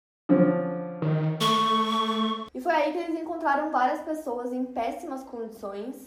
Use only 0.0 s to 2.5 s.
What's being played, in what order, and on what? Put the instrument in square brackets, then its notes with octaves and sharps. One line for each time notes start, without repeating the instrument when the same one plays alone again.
[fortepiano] D3 F3 C#4
[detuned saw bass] D#3
[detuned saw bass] A3 [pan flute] C#6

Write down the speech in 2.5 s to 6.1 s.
E foi aí que eles encontraram várias pessoas em péssimas condições.